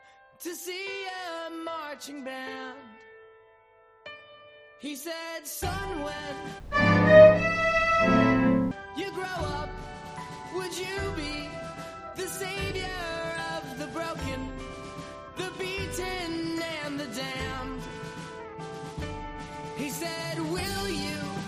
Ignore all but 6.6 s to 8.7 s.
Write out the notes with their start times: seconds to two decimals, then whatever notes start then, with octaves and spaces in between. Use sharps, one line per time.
6.73 G#2 F3 G#3 B3 D4 D5
7.05 D#5
7.36 E5
7.99 A#2 F#3 A3 C4 E4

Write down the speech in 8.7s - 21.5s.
you grow up, would you be the savior of the broken, the beaten, and the damned? He said, Will you